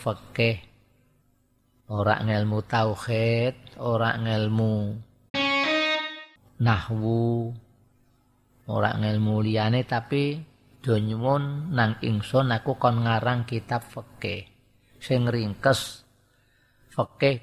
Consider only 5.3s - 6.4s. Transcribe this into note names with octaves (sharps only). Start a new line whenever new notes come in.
C#4
D#4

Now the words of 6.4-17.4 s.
nahwu. Ora ngelmu liyane tapi do nyuwun nang ingsun aku kon ngarang kitab fikih. Sing ringkes fikih